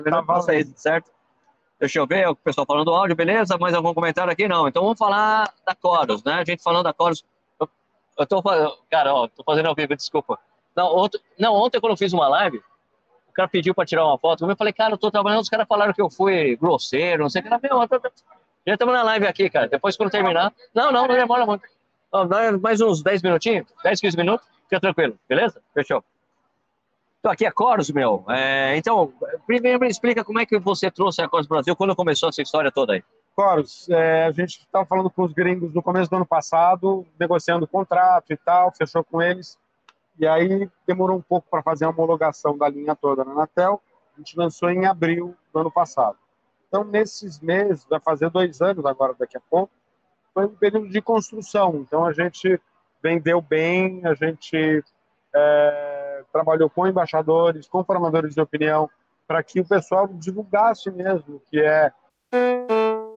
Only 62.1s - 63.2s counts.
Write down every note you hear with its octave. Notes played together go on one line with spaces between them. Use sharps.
B3
A3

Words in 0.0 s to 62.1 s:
Melhor tá isso, certo? Deixa eu ver o pessoal falando do áudio, beleza? Mais algum comentário aqui? Não. Então vamos falar da Coros, né? A gente falando da Coros. Eu, eu tô. Cara, ó, tô fazendo ao vivo, desculpa. Não, ontem, não, ontem quando eu fiz uma live, o cara pediu para tirar uma foto, eu falei, cara, eu tô trabalhando, os caras falaram que eu fui grosseiro, não sei o que, já estamos na live aqui, cara, depois quando terminar, não, não, não demora muito, mais uns 10 minutinhos, 10, 15 minutos, fica tranquilo, beleza? Fechou. Então, aqui é Coros, meu. É, então, primeiro me explica como é que você trouxe a Coros Brasil, quando começou essa história toda aí. Coros, é, a gente estava falando com os gringos no começo do ano passado, negociando contrato e tal, fechou com eles. E aí demorou um pouco para fazer a homologação da linha toda na Anatel. A gente lançou em abril do ano passado. Então, nesses meses, vai fazer dois anos agora, daqui a pouco, foi um período de construção. Então, a gente vendeu bem, a gente é, trabalhou com embaixadores, com formadores de opinião, para que o pessoal divulgasse mesmo que é